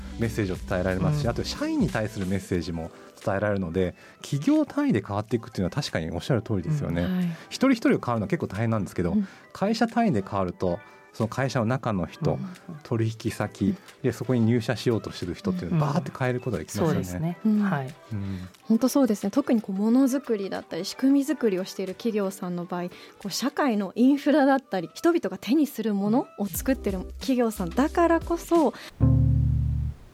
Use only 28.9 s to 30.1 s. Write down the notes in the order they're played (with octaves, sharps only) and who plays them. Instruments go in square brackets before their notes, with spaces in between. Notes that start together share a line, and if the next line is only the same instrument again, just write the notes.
[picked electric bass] D2 A#2 C4